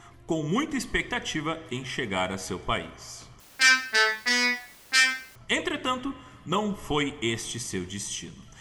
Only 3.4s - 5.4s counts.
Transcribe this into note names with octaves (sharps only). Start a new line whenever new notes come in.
C4
A3
B3
C4